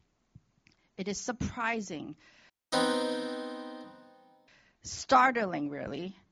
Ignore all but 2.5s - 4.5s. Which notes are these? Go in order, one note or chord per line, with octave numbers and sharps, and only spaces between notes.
B3 C4 D#4